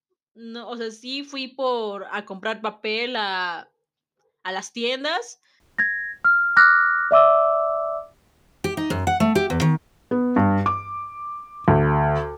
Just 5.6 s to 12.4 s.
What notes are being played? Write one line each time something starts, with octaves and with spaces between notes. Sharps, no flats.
G#6 A#6
F6
D6 F6 F#6 A#6
D5 E5 D6 E6
G4
D#4
F#2
F#5
A3
G4
E2
D#3
B3
G2
D6
D2